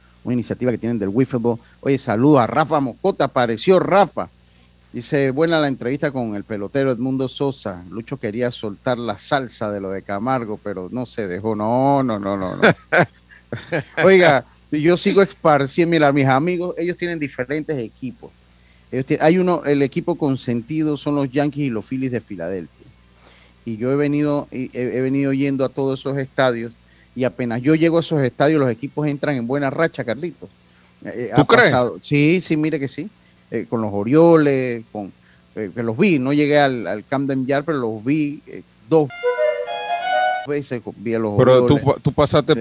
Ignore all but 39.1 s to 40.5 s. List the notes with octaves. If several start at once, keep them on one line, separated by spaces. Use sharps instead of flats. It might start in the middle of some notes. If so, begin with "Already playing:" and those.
Already playing: F5
B4
D#5
D5
F5 G#5
F5
F#5
D#5